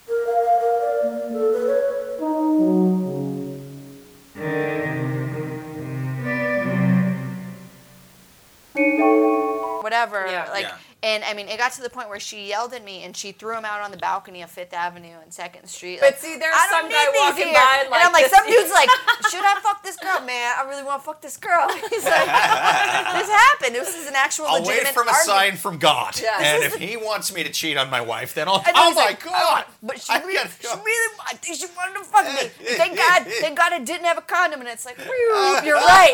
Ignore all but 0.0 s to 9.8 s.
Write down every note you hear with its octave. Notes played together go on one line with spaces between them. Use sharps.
A#4
F5
F5
A#4
D5
A#3
A4
B4
C#5
D#4
F#3
C#3
D3 D#3
C3
D#3
C3
B3 D5
C3 F#3
D4 D#4 C#5 C#7 D#7
A4 E5 G5 C#6
B5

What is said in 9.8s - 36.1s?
Whatever. Yeah. Like, Yeah. And I mean, it got to the point where she yelled at me and she threw him out on the balcony of Fifth Avenue and Second Street. But Like, see, there's some guy walking here. by and, and I'm like, like, some dude's like, should I fuck this girl, man? I really want to fuck this girl. He's like, this happened. This is an actual I'll legitimate wait from a argument. sign from God. Yeah. and if he wants me to cheat on my wife, then I'll. And oh my like, God! Oh, but she I really, gotta she really, she wanted to fuck me. Thank God, thank God it didn't have a condom. And it's like, "Whew, you're right.